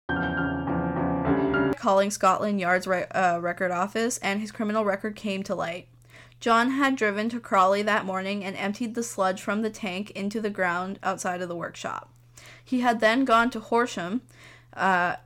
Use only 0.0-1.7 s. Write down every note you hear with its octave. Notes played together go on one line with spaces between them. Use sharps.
E2 C#3 F3 G6
F6
G6
E2 C#3 F3 F6
E2 C#3 F3
E2 C#3 F3
D2 C#3 G3
C#3 G3 F6